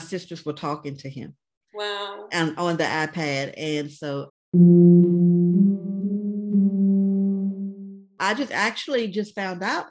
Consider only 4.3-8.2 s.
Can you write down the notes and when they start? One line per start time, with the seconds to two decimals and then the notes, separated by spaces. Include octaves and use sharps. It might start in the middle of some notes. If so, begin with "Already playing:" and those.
4.54 F3
5.04 F3
5.54 G3
6.03 G#3
6.53 G3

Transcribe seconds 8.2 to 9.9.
I just actually just found out